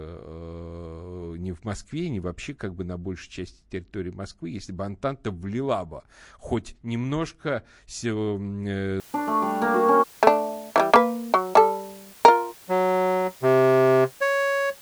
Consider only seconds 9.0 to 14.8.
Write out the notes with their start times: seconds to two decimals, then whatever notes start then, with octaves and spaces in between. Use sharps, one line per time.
9.14 D4
9.27 A3
9.42 G3
9.62 A#3
9.74 F#4
9.88 C#4
10.23 A3 D4
10.76 E3 F#3 G3
10.94 A#3 B4
11.34 F#3
11.55 G3 A4
12.25 F4 A#4
12.69 F#3
13.43 C3
14.21 C#5